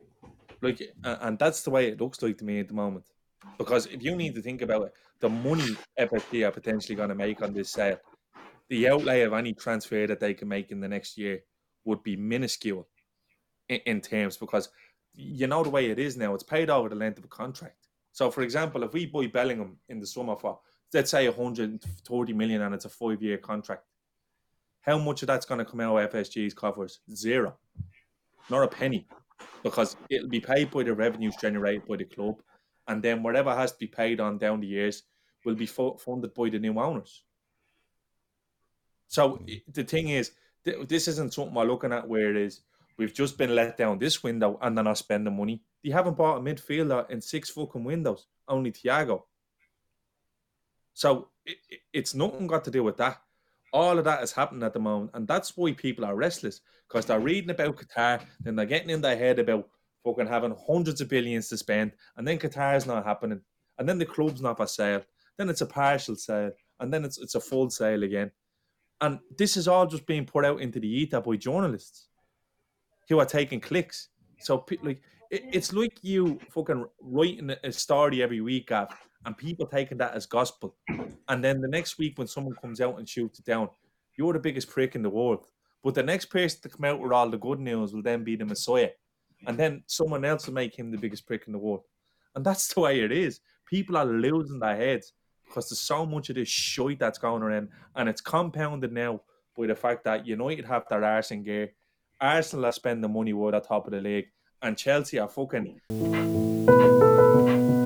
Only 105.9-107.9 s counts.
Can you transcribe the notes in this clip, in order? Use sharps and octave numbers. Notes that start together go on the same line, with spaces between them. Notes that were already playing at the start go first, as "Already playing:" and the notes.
Already playing: A2
E3
A2
B2 B4
B4
B2 A4
B4
B2
B2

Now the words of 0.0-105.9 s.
Like, and that's the way it looks like to me at the moment. Because if you need to think about it, the money FFP are potentially going to make on this sale, the outlay of any transfer that they can make in the next year would be minuscule in, in terms because you know the way it is now, it's paid over the length of a contract. So, for example, if we buy Bellingham in the summer for, let's say, 130 million and it's a five year contract, how much of that's going to come out of FSG's coffers? Zero. Not a penny. Because it'll be paid by the revenues generated by the club. And then whatever has to be paid on down the years will be fu- funded by the new owners. So the thing is, th- this isn't something we're looking at where it is we've just been let down this window and then I spend the money. They haven't bought a midfielder in six fucking windows, only Thiago. So it, it- it's nothing got to do with that. All of that is happening at the moment, and that's why people are restless because they're reading about Qatar, then they're getting in their head about fucking having hundreds of billions to spend, and then Qatar's not happening, and then the club's not for sale, then it's a partial sale, and then it's it's a full sale again, and this is all just being put out into the ether by journalists who are taking clicks. So like it, it's like you fucking writing a story every week, Gav, and people taking that as gospel. And then the next week when someone comes out and shoots it down, you're the biggest prick in the world. But the next person to come out with all the good news will then be the Messiah. And then someone else will make him the biggest prick in the world. And that's the way it is. People are losing their heads because there's so much of this shite that's going around. And it's compounded now by the fact that United have their arse in gear. Arsenal are spending money where at top of the league. And Chelsea are fucking.